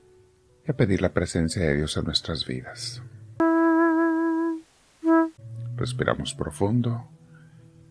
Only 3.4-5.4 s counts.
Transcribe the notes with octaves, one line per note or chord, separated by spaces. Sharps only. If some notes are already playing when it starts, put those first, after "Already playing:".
Already playing: E4
E4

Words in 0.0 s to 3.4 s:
y a pedir la presencia de Dios en nuestras vidas.